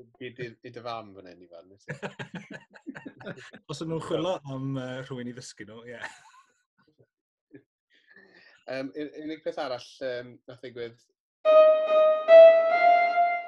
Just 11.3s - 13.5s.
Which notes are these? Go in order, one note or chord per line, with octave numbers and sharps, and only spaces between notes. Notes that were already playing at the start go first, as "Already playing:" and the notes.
D#5
D#5
E5
F5